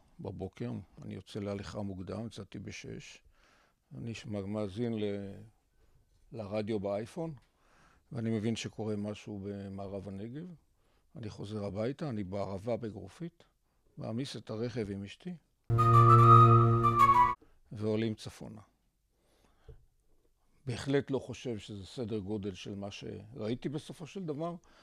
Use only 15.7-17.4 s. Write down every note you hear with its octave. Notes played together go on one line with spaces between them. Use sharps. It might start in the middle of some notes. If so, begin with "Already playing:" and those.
Already playing: A#2
D#6
D6
E6
D6
D#6
D6
C#6
B5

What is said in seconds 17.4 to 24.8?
ועולים צפונה. בהחלט לא חושב שזה סדר גודל של מה שראיתי בסופו של דבר,